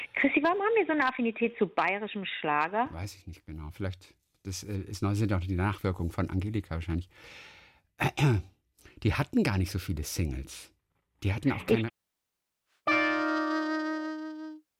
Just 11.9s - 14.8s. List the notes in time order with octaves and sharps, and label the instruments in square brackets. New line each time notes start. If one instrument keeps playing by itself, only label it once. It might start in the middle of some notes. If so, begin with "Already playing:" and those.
[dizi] D#4 [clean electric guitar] F4 D5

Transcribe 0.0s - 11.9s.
Chrissy, warum haben wir so eine Affinität zu bayerischem Schlager? Weiß ich nicht genau. Vielleicht das äh, ist, sind auch die Nachwirkungen von Angelika wahrscheinlich. Die hatten gar nicht so viele Singles. Die hatten auch keine.